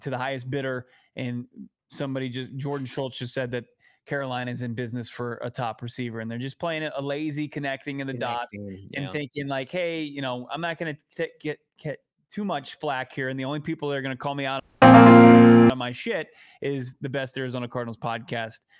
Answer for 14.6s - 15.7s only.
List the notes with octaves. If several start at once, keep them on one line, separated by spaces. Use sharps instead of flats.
A#2 F3 C4
A#3
F4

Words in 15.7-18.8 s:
on my shit is the best Arizona Cardinals podcast